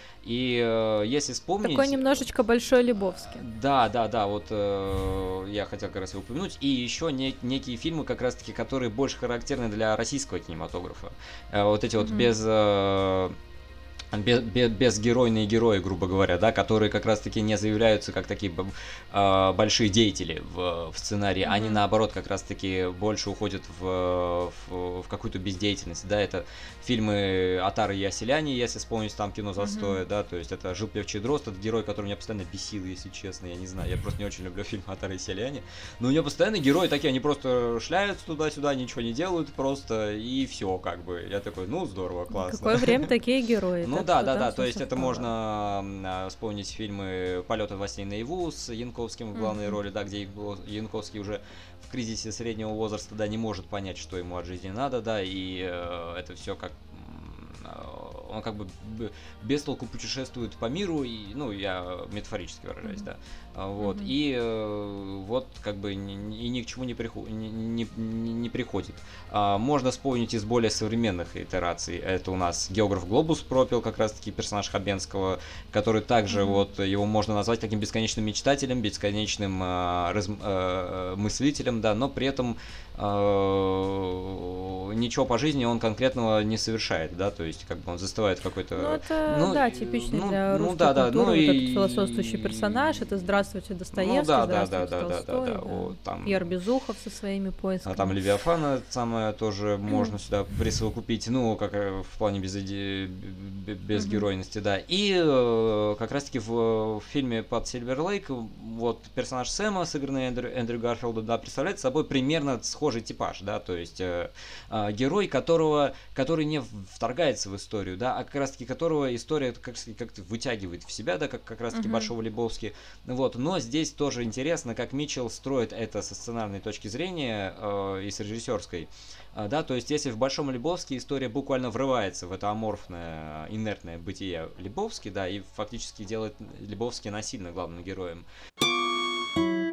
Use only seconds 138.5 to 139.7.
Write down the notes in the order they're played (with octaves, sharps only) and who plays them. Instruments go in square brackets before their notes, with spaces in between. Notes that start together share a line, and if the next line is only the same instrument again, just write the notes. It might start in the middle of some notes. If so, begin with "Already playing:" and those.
[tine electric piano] B3 F4 [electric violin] C#6 [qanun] D6
[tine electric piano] F#3 B5 [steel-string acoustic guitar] E4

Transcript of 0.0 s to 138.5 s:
И э, если вспомнить... Такой немножечко большой Лебовский. Да, да, да, вот э, я хотел как раз его упомянуть. И еще не, некие фильмы, как раз-таки, которые больше характерны для российского кинематографа. Э, вот эти mm-hmm. вот без... Э, без, без, безгеройные герои, грубо говоря, да, которые как раз-таки не заявляются как такие э, большие деятели в, в сценарии, mm-hmm. они наоборот как раз-таки больше уходят в, в, в какую-то бездеятельность, да, это фильмы Атары и Оселяне, если вспомнить там кино застоя, mm-hmm. да, то есть это Жил Певчий Дрозд, это герой, который меня постоянно бесил, если честно, я не знаю, я просто не очень люблю фильм Атары и Оселяне, но у него постоянно герои такие, они просто шляются туда-сюда, ничего не делают просто, и все, как бы, я такой, ну, здорово, классно. Какое время такие герои? Ну да, да, да, то есть это можно а, вспомнить фильмы «Полеты во сне наяву» с Янковским в главной роли, да, где Янковский уже кризисе среднего возраста, да, не может понять, что ему от жизни надо, да, и э, это все как он как бы без толку путешествует по миру, и, ну, я метафорически выражаюсь, mm-hmm. да, вот, mm-hmm. и э, вот как бы и ни к чему не, приход, не, не, не приходит. А, можно вспомнить из более современных итераций, это у нас Географ Глобус пропил, как раз-таки персонаж Хабенского, который также mm-hmm. вот, его можно назвать таким бесконечным мечтателем, бесконечным э, раз, э, мыслителем, да, но при этом э, ничего по жизни он конкретного не совершает, да, то есть как бы он застывает какой-то... Ну, это, ну, да, типично ну, для русской ну, да, да, культуры, ну, вот и... этот философствующий персонаж, это «Здравствуйте, Достоевский», ну, да, «Здравствуйте, да, да, Толстой», да, да, да, да. О, там... Пьер Безухов со своими поисками. А там Левиафана самое тоже можно сюда присовокупить, ну, как э, в плане без, без геройности, да. И э, как раз-таки в, в фильме под Сильвер Лейк вот персонаж Сэма, сыгранный Эндрю, Эндрю Гарфилда, да, представляет собой примерно схожий типаж, да, то есть э, э, герой, которого, который не вторгается в историю, да, а как раз-таки которого история как, как-то вытягивает в себя, да, как, как раз-таки uh-huh. Большого Лебовски, вот, но здесь тоже интересно, как Митчелл строит это со сценарной точки зрения э, и с режиссерской, э, да, то есть если в Большом Лебовске история буквально врывается в это аморфное, инертное бытие Лебовски, да, и фактически делает Лебовски насильно главным героем,